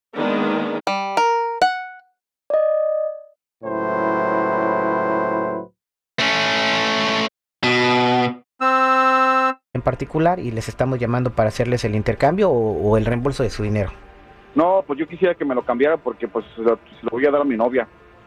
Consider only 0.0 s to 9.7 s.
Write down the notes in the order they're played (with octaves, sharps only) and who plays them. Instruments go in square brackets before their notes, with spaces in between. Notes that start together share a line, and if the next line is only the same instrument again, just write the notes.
[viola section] D#3 G#3 A#3 B3 D4
[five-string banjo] G3
A#4
F#5
[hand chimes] D5 D#5
[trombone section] C#2 A2 F#3 E4 B4 C5
[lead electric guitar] A3 C#4
B2
[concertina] C4 E6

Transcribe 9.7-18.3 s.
en particular y les estamos llamando para hacerles el intercambio o, o el reembolso de su dinero. No, pues yo quisiera que me lo cambiara porque pues se lo se lo voy a dar a mi novia.